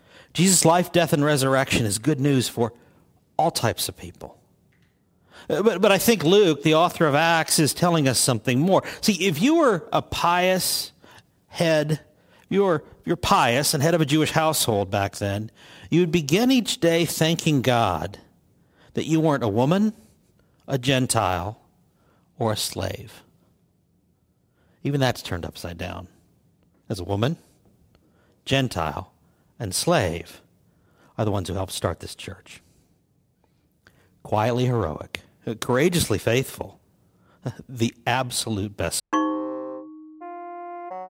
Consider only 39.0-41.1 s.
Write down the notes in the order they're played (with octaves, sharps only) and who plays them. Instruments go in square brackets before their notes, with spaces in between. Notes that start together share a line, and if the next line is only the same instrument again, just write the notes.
[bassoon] C3 [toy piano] D#4 C#6
[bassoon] F4
F#3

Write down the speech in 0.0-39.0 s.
Jesus' life, death, and resurrection is good news for all types of people. But, but I think Luke, the author of Acts, is telling us something more. See, if you were a pious head, you're, you're pious and head of a Jewish household back then, you would begin each day thanking God that you weren't a woman, a Gentile, or a slave. Even that's turned upside down. As a woman, Gentile, and slave are the ones who helped start this church. Quietly heroic, courageously faithful, the absolute best